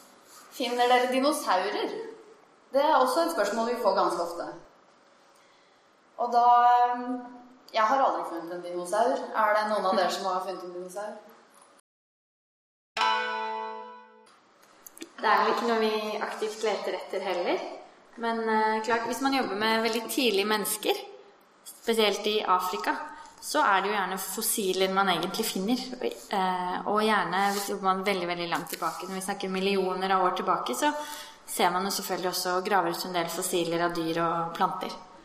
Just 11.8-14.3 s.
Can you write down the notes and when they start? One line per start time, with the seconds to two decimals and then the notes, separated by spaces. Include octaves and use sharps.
12.97 A3 B4